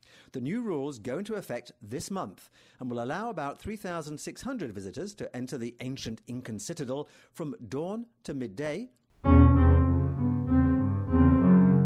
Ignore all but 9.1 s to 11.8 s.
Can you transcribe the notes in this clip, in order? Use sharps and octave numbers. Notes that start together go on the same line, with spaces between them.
E2 B2 C#4
E2 C3 C4
F2 C#3
G2 B3
E2 C#3 C4
G2
E2 C#3 C4
F#2 C#3